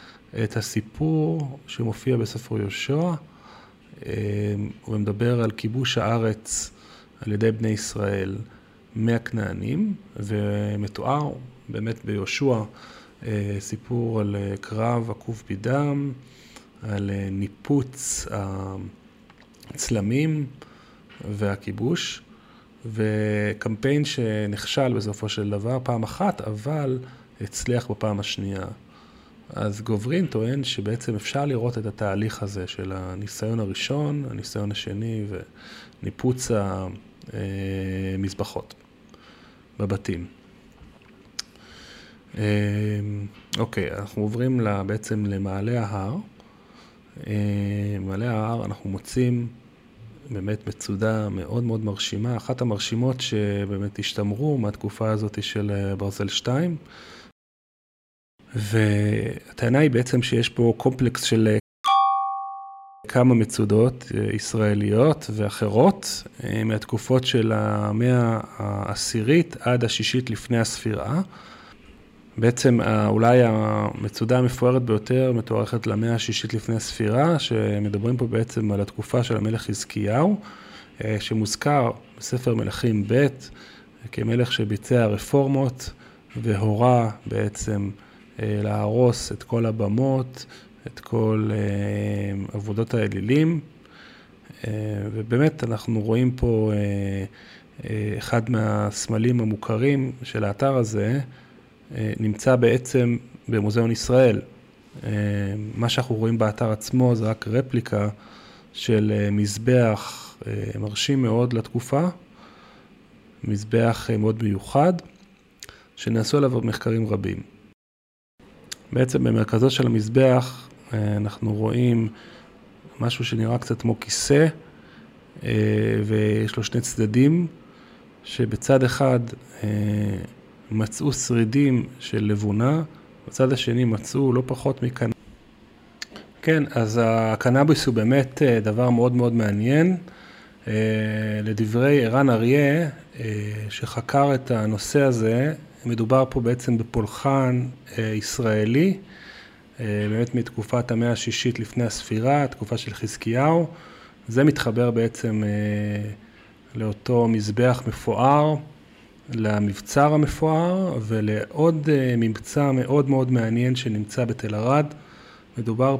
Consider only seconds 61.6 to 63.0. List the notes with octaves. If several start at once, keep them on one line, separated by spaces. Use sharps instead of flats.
G5 C#6 D6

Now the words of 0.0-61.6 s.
את הסיפור שמופיע בספר יהושע, הוא מדבר על כיבוש הארץ על ידי בני ישראל מהכנענים, ומתואר באמת ביהושע סיפור על קרב עקוב מדם, על ניפוץ הצלמים והכיבוש, וקמפיין שנכשל בסופו של דבר פעם אחת, אבל הצליח בפעם השנייה. אז גוברין טוען שבעצם אפשר לראות את התהליך הזה של הניסיון הראשון, הניסיון השני וניפוץ המזבחות בבתים. אוקיי, אנחנו עוברים בעצם למעלה ההר. במעלה ההר אנחנו מוצאים באמת מצודה מאוד מאוד מרשימה, אחת המרשימות שבאמת השתמרו מהתקופה הזאת של ברזל 2. והטענה היא בעצם שיש פה קומפלקס של